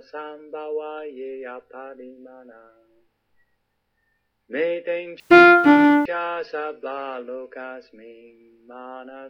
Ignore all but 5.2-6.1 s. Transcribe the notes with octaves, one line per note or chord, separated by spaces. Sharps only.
F4
D4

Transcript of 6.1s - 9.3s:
cha sabbalokasmin mana